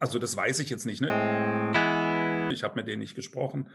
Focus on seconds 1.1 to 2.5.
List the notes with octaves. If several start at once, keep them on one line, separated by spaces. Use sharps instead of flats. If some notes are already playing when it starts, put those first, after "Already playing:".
Already playing: A2 G#3 C4
E3 G#3 B3 E4